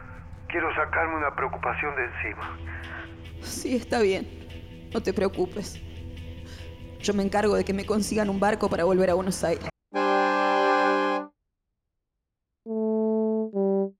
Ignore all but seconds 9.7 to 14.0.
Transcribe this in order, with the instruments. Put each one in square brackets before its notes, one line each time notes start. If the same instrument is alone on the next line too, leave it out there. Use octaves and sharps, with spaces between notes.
[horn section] G3 D4 [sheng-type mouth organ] C5 G5 G#5
[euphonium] A3
G3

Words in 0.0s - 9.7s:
Quiero sacarme una preocupación de encima. Sí, está bien. No te preocupes. Yo me encargo de que me consigan un barco para volver a Buenos Aires.